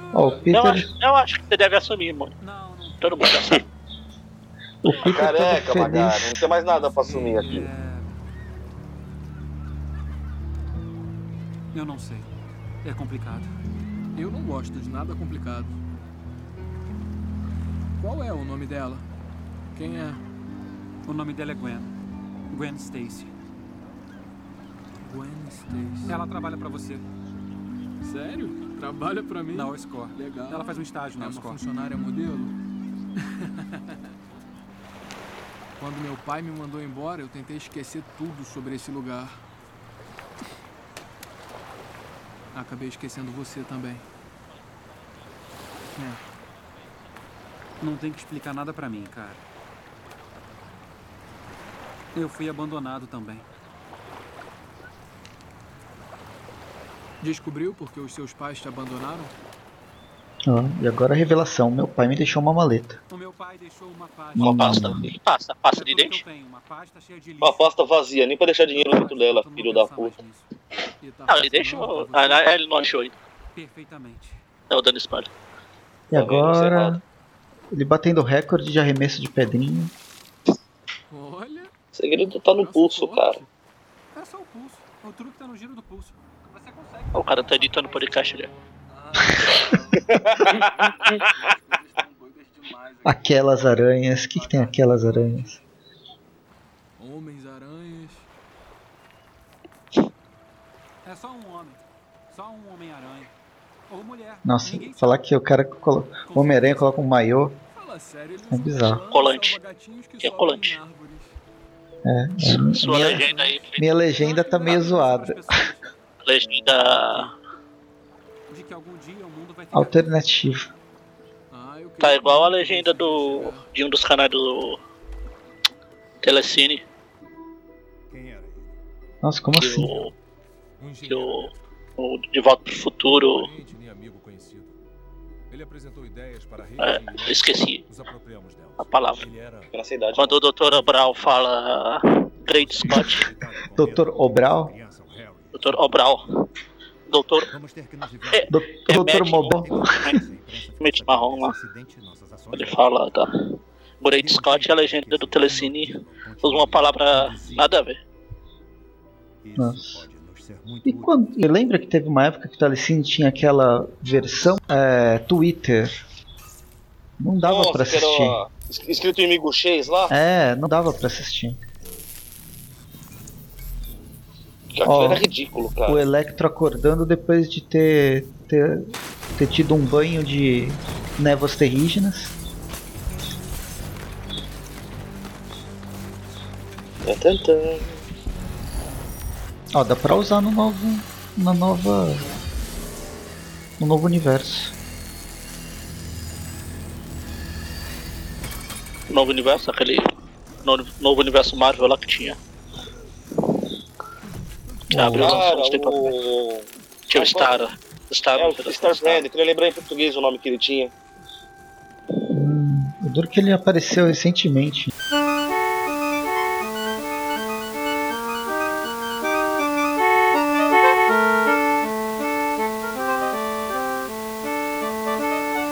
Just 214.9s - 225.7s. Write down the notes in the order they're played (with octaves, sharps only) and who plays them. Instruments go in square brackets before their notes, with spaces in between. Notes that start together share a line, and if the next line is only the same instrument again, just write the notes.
[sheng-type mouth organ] G6
D4 F#6
D#6
F#6
F#4 A4
D4 D#6
D#6
D6
F#4 A4
C6
A3 D#6
F#6
G6
D4
A4
D#6
F#6
A3 G6
D#6
F#6
D4 A4
F#6
A#3 G6
D#6
F#6
D#4 G4
D#6
A#3 F#6
G6
F#6
D#4 G4 D6
D#6
D4 D6
D6
D#6
F#4 A4
D4 A#5
D5
D#5
F#4 A4
C5
A4
A3 A#4
D4 A4
A3
D4 A4
A3 A4
A#4
C4 G4
C5
D#5
A3 D5
C4 G4
A3
D4 A4
A3 D5
D5
D4 A4
D#5
D4 F#5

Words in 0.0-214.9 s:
Ó, o Eu Peter, acho, eu acho que você deve assumir, Mônio. Todo mundo já sabe. O Careca, Magari, não tem mais nada pra assumir aqui. Eu não sei. É complicado. Eu não gosto de nada complicado. Qual é o nome dela? Quem é? O nome dela é Gwen. Gwen Stacy. Gwen Stacy. Ela trabalha pra você. Sério? Trabalha pra mim? Na Oscore. Legal. Ela faz um estágio na é uma Oscore. funcionária modelo? Quando meu pai me mandou embora, eu tentei esquecer tudo sobre esse lugar. Acabei esquecendo você também. É. Não tem que explicar nada pra mim, cara. Eu fui abandonado também. Descobriu porque os seus pais te abandonaram? Ó, e agora a revelação: meu pai me deixou uma maleta. O meu pai deixou uma pasta. Uma pasta. Que pasta? Pasta de É dente? uma pasta vazia, nem pra deixar dinheiro dentro dela, filho da puta. Tá Não, ele você? Ah, ele não achou ainda. Perfeitamente. É o dando spoiler. E é agora. Ele batendo recorde de arremesso de pedrinha. Olha, O segredo tá no pulso, cara. É só o pulso. O truque tá no giro do pulso. Você consegue. O cara tá editando o podcast ali. Aquelas aranhas. O que, que tem aquelas aranhas? Homens-aranhas. É só um homem. Só um Homem-Aranha. Ou mulher. Nossa, Ninguém falar que o cara colo... o Homem-Aranha coloca um maiô. Sério, É bizarro. Colante. que é colante. É, é, Sua minha, legenda aí. minha legenda tá meio zoada. Legenda. Que algum dia o mundo vai ter Alternativa. Ah, Tá igual a legenda do. de um dos canais do. Telecine. Quem era ele? Nossa, como Que assim? o. Um Que o. o De Volta pro Futuro. Parente nem amigo conhecido. Ele apresentou ideias para a rede É, esqueci nos apropriamos delas. a palavra. Quando o Dr. Brau fala. Great Scott. Doutor Obral? Dr. Obral. Doutor. Vamos ter que nos É. Do- Doutor Matt- Mobão? Mete marrom lá. Ele fala da. Great Scott e a legenda do Telecine usa uma palavra nada a ver. Nossa. E quando, e lembra que teve uma época que o Telecine tinha aquela versão é, Twitter? Não dava Nossa, pra era, assistir. es- escrito em miguxês lá. É, não dava pra assistir. Que aquilo era ridículo, cara. O Electro acordando depois de ter, ter, ter tido um banho de névoas terrígenas. Tan, tan, tan. Ó, dá pra usar no novo. na nova. no novo universo. Novo universo, aquele. no- Novo universo Marvel lá que tinha. Que abriu Cara, o... Tinha o Star. Star, É, o Star Brand, queria lembrar em português o nome que ele tinha. Hum, o duro que ele apareceu recentemente